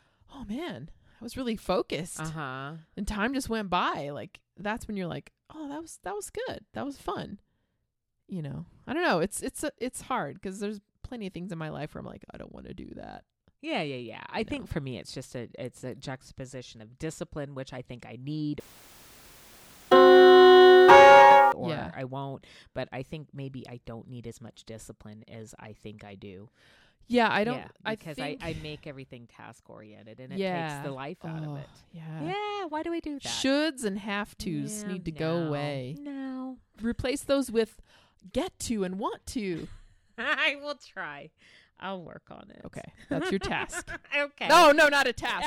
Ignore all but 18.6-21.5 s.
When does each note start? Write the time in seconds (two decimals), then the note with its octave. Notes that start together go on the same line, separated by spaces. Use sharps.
19.92 C4 F#4
20.88 G4 A#4 C#5 G#5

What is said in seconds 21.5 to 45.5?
or Yeah. I won't. But I think maybe I don't need as much discipline as I think I do. Yeah, I don't. Yeah, I because think, I, I make everything task oriented and it yeah. takes the life out Oh, of it. Yeah. Yeah. Why do we do that? Shoulds and have tos Yeah, need to go away. No. Replace those with get to and want to. I will try. I'll work on it. Okay, that's your task. okay. No, no, not a task.